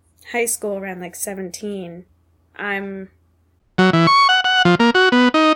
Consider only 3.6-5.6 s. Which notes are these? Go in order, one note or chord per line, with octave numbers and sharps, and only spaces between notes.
F#3
E3
C#6
F#5
F#5
F3
A#3
F#4
B3
D#4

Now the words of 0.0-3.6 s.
high school around like 17, I'm